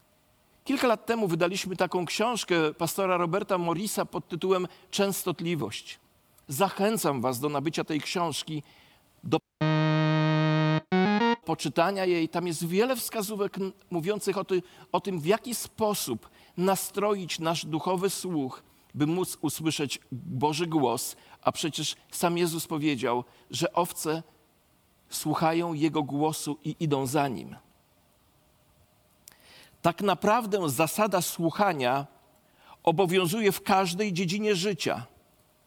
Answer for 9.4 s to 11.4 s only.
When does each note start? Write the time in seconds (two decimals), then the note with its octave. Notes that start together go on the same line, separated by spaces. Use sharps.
9.61 D#3
10.92 F#3
11.05 G#3
11.20 A#3